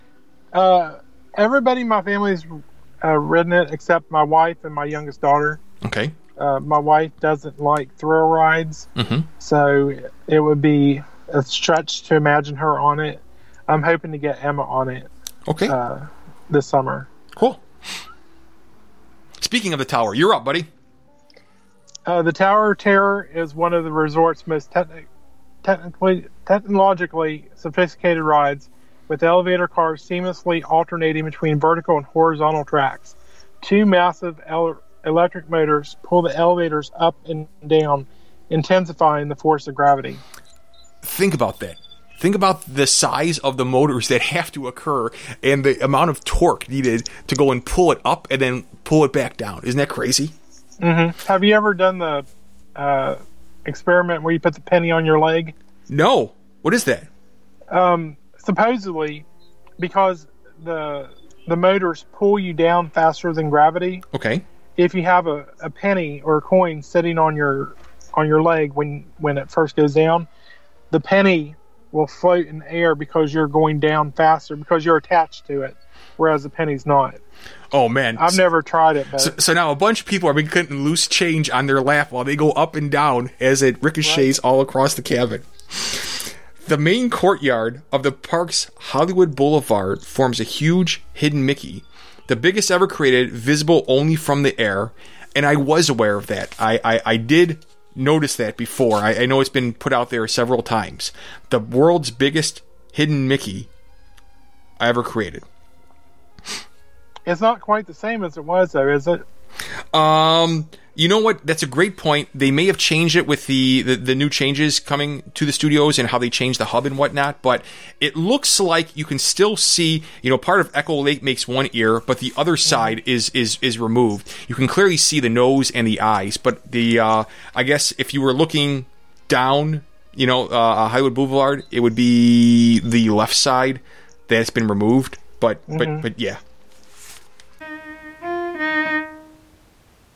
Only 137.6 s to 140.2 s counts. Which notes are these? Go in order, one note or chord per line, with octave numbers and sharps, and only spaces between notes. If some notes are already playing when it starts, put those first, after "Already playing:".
Already playing: D#4
F4
D#4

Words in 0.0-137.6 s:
Uh, everybody in my family's uh, ridden it except my wife and my youngest daughter. Okay. Uh, my wife doesn't like thrill rides, Mhm. so it would be a stretch to imagine her on it. I'm hoping to get Emma on it Okay. uh, this summer. cool. Speaking of the tower, you're up, buddy. Uh, the Tower of Terror is one of the resort's most techni- technically, technologically sophisticated rides, with elevator cars seamlessly alternating between vertical and horizontal tracks. Two massive ele- electric motors pull the elevators up and down, intensifying the force of gravity. think about that. Think about the size of the motors that have to occur and the amount of torque needed to go and pull it up and then pull it back down. Isn't that crazy? Have you ever done the uh, experiment where you put the penny on your leg? No. What is that? Um, supposedly, because the the motors pull you down faster than gravity. Okay. If you have a, a penny or a coin sitting on your on your leg when when it first goes down, the penny will float in air because you're going down faster because you're attached to it, whereas the penny's not. Oh man, I've never tried it, but So, so now a bunch of people are being getting loose change on their lap while they go up and down as it ricochets all across the cabin. The main courtyard of the park's Hollywood Boulevard forms a huge hidden Mickey, the biggest ever created, visible only from the air. And I was aware of that. I, I, I did notice that before. I, I know it's been put out there several times. The world's biggest hidden Mickey I ever created. it's not quite the same as it was, though, is it? Um, you know what? That's a great point. They may have changed it with the, the, the new changes coming to the studios and how they changed the hub and whatnot, but it looks like you can still see, you know, part of Echo Lake makes one ear, but the other side is, is, is removed. You can clearly see the nose and the eyes, but the, uh, I guess if you were looking down, you know, uh, Hollywood Boulevard, it would be the left side that's been removed, but, but, but yeah.